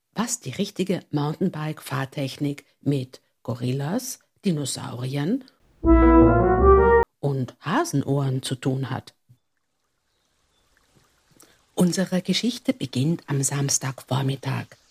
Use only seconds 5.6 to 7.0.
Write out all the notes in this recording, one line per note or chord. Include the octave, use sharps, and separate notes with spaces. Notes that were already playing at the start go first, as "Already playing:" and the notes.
A#1 E4
B3
A#2 F4
F#3 F#4
C#2 G4
G3 A#4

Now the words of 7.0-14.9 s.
und Hasenohren zu tun hat. Unsere Geschichte beginnt am Samstagvormittag